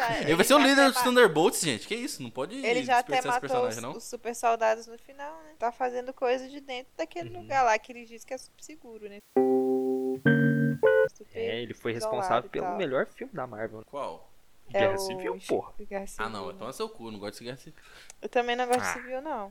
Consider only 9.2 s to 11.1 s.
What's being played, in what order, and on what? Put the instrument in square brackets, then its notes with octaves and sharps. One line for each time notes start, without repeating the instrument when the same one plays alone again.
[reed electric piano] C4 G4
D3 A#3 C#4 G6
A4 C5 F#6